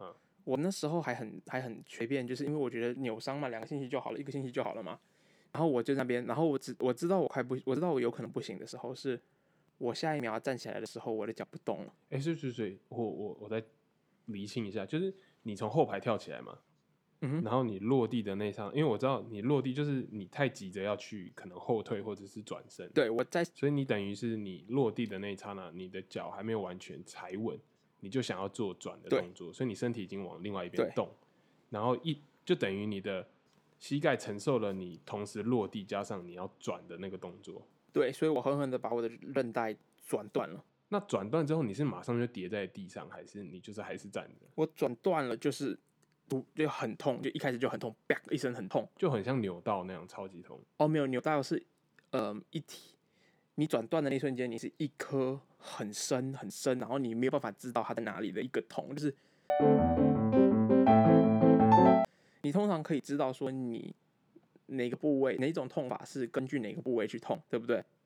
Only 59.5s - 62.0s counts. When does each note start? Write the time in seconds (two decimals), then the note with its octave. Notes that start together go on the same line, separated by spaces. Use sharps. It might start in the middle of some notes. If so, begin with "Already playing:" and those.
Already playing: D5 F#5
59.60 D3 A3 C4
59.78 E2
59.97 D3 A3 C4
60.15 A2
60.32 G3 C4
60.51 A2
60.69 G3 C4
60.86 A2 E5 G5
61.04 E3 A3 C4
61.23 A2
61.40 E3 A3 C4
61.59 A2 G5
61.72 A5
61.77 F#3 A3 C4
61.85 E5 G5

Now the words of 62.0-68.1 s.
你通常可以知道说你哪个部位哪种痛法是根据哪个部位去痛，对不对？